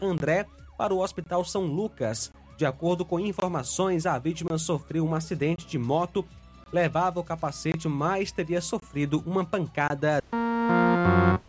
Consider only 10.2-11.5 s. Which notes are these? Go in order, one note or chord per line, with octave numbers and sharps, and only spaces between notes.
A#3
F3
F#2